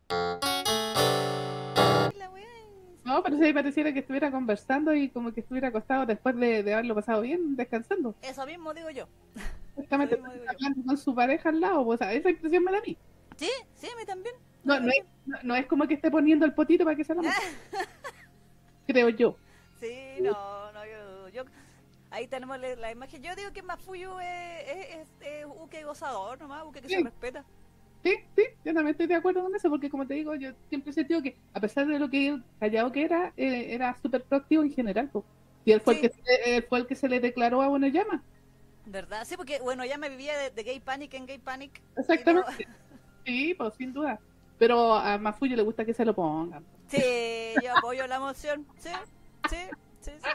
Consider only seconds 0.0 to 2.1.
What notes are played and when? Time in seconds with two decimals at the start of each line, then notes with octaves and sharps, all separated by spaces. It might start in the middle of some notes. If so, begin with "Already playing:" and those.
0.10 F2
0.42 C#4 F#4
0.66 A3 G#4
0.95 C3 F#3 D4 A4 B4
1.76 B1 E2 G2 D#3 E3 G#3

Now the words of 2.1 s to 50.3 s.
y la weá. No, pero sí pareciera que estuviera conversando y como que estuviera acostado después de, de haberlo pasado bien, descansando. Eso mismo digo yo. Exactamente, yo. hablando con su pareja al lado, pues, o sea, esa impresión me da a mí. Sí, sí, a mí también. No, no es, no, no es como que esté poniendo el potito para que se lo. Creo yo. Sí, no, no, yo, yo ahí tenemos la, imagen. Yo digo que Mafuyu es, es, es, es Uke gozador nomás, Uke que se Sí. respeta. Sí, sí, yo también estoy de acuerdo con eso, porque como te digo, yo siempre he sentido que, a pesar de lo que callado que era, eh, era súper proactivo en general. pues. Y él fue, Sí. el que, se- él fue el que se le declaró a Bueno Llama. ¿Verdad? Sí, porque bueno, me vivía de, de Gay Panic en Gay Panic. Exactamente. Sí, pues sin duda. Pero a Mafuyo le gusta que se lo pongan. Sí, yo apoyo la moción. Sí, sí, sí, sí.